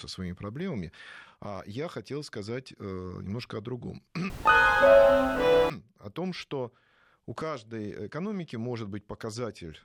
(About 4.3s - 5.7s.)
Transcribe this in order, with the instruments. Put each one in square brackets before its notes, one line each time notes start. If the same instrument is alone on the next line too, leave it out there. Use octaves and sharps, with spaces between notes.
[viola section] A#4 C5 G#5 [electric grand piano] A5 D#6 F#6
[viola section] C4 [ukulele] C#5 E5
[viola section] D3 E3 B4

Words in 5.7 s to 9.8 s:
о том, что у каждой экономики может быть показатель